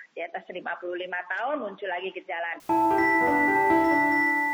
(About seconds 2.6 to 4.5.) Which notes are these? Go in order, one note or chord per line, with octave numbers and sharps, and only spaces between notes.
E4 A5
G4
E4 B6
B3
D4 B6
G4
A5
E4
B6
D4
B6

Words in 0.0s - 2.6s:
di atas 55 tahun muncul lagi gejala.